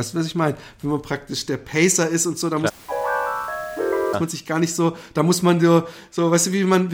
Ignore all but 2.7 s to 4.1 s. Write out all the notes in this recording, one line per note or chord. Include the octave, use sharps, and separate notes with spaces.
B4 C#5 D#5 G5 G#5 B5
A5 B5 C#6 D6 F#6 G6
C#6 E6
D#5 F5 G#6
D#4 F4 G4 A4 A#4 C5
D#5 B5 D6 B6 C7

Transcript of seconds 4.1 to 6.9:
muss man sich gar nicht so, da muss man so, so, weißt du, wie man,